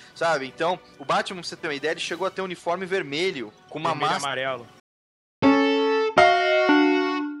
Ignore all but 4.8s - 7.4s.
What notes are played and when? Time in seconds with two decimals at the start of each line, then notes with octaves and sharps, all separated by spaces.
5.43 C#4 A4
6.18 F#4 D#5 F5
6.69 D4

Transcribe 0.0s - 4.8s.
sabe? Então, o Batman, pra você ter uma ideia, ele chegou a ter um uniforme vermelho com uma Vermelho máscara. amarelo.